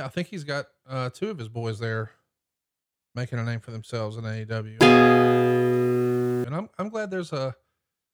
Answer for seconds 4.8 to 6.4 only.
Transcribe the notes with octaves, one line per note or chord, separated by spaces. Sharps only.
B2 G#4 F5 G#5